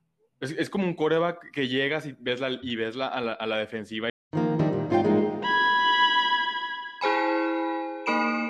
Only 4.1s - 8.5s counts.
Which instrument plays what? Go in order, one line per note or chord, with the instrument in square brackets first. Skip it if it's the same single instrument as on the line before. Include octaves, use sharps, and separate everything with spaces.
[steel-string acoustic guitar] D#3 F3 A#3
D#3 G3 D4 E4
A#2
G#2 C4 F4 C#5 F5 G5
G#2 G#3 A#3 D#4 E4
[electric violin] B5 G#6
[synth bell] E4 G#4 C5 G#5 B5
A#3 D#4 A#4 B5 D7 E7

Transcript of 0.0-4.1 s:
Es, como un coreback que llegas y ves, la, y ves la, a, la, defensiva